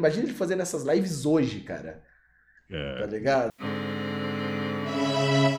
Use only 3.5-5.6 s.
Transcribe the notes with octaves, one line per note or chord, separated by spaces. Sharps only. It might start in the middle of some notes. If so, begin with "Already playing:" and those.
G#2 D3 C4
C#3 E5 B5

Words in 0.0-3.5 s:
Imagina ele fazendo essas lives hoje, cara. É, tá ligado?